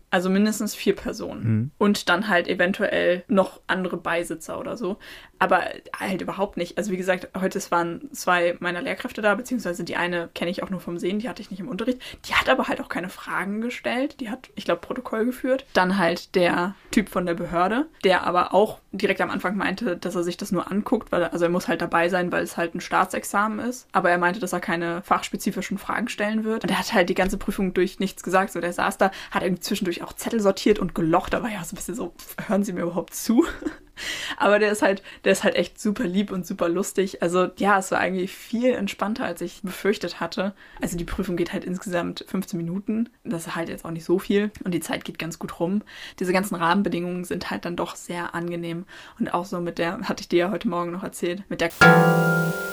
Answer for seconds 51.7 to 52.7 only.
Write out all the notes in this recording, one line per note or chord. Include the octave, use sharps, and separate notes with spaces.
E3 F3 G3 A4 B4 F#5 F6 G#6